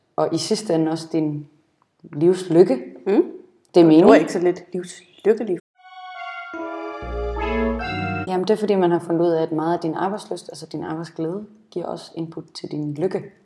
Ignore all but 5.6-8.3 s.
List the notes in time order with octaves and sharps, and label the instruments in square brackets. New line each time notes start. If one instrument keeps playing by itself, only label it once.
[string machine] F#5 C#6
[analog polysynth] F5
[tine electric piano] E4 [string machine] G#4 D5 D6
[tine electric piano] A#1
[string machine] A#3 C#5 [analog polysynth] E4 G#4 A4
[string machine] G2 D#3 F#3 [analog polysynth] F5 E6 [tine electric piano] F#5 G6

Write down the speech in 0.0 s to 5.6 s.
og i sidste ende også din livslykke, Mm. det er Det var meningen. ikke så lidt livslykkelig.